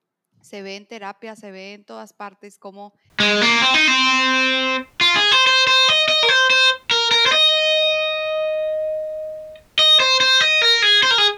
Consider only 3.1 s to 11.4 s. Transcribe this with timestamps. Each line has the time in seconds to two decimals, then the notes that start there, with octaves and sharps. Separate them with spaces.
3.20 G#3
3.41 A#3
3.61 C4
3.74 D#4
3.88 C4
5.01 F4
5.16 G#4
5.32 C5
5.47 C5
5.67 C5
5.89 D#5
6.08 D#5
6.23 A#4
6.29 C5
6.50 C5
6.91 A#4
7.11 A#4
7.26 C5
7.32 D#5
9.79 D#5
10.00 C5
10.21 C5
10.41 D#5
10.62 A#4
10.82 G#4
11.03 C5
11.11 A#4
11.18 G#4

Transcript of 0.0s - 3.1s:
se ve en terapia, se ve en todas partes como